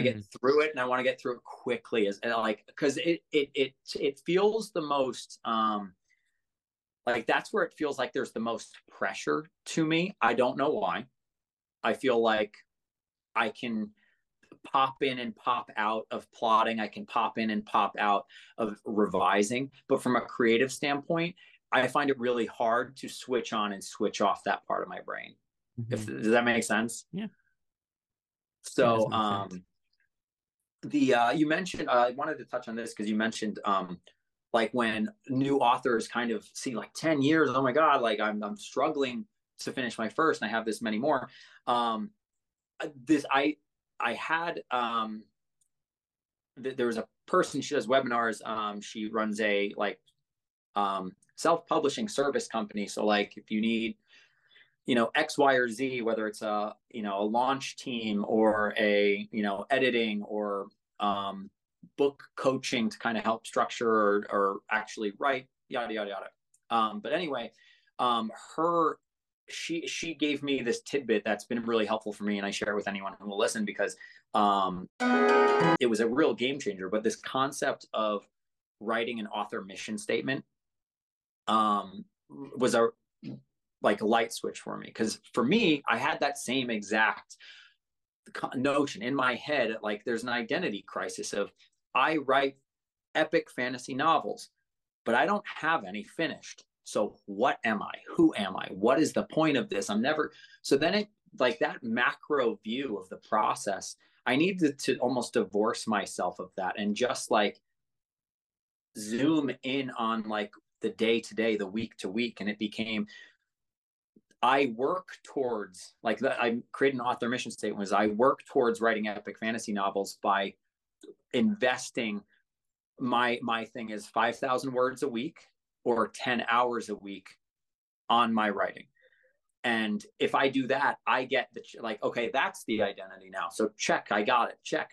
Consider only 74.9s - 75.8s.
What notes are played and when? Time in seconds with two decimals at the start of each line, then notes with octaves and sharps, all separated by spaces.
75.00 B3 E4 D#5 F#5
75.13 C#2 G#4
75.28 A3 C#4 A#5
75.48 A3 F#4 F5
75.60 E3 C4 G#5 A#5 B5